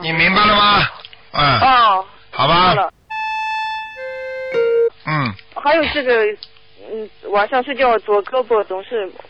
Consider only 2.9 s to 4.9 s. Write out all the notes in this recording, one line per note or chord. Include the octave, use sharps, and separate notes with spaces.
A5
C5
A#4 C#7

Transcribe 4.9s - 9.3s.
嗯，还有这个，嗯，晚上睡觉左胳膊总是